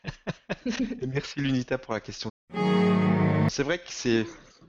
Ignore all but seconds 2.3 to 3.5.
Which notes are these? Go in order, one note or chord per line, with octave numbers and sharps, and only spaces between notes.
G#2 D#3 F#3 A3 G#4